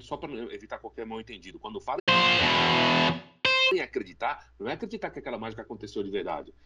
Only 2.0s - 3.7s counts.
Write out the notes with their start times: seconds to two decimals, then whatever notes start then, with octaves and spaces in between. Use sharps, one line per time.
2.08 A#2 C5
2.39 E2 B2
3.45 C5